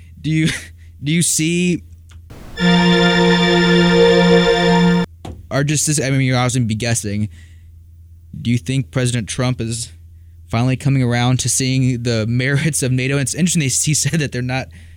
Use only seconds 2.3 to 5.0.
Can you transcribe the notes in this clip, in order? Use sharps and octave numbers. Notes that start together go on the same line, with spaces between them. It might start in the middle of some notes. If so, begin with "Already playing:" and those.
F3 A#4 A6